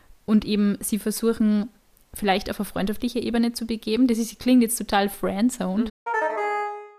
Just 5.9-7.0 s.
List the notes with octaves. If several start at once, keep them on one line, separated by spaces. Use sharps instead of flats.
A#4
A4
D#4
A3
G#4